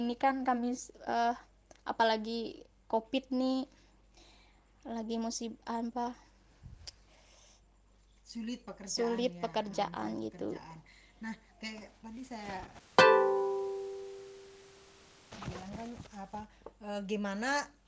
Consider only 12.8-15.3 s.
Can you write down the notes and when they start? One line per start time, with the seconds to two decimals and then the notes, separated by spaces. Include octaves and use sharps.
12.98 G4 B4 C5 A5